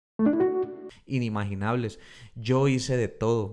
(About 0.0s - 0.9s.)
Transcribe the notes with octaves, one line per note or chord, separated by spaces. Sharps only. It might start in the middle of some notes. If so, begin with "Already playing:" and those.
A3
D4
E4
F#4